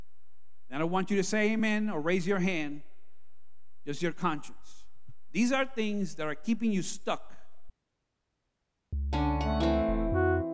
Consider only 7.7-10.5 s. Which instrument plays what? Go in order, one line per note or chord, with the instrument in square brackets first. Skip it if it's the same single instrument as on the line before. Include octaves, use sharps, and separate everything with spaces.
[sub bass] C#2
[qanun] D3 C#4 [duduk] D4
[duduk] A3 [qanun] F#5
[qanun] E3 C4
[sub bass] D#1
[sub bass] F2 [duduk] F#4